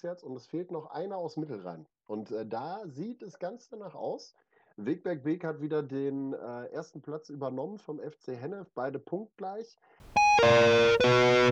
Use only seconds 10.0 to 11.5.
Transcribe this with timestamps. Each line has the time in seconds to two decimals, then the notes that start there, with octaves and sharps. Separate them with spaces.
10.17 G#5
10.39 A#4 D5
11.00 F#4 B4